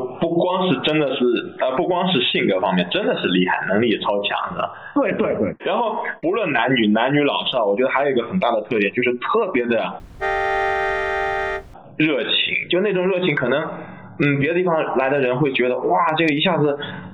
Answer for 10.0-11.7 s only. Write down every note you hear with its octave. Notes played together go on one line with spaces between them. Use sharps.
G4 A4 D#5 F5 G5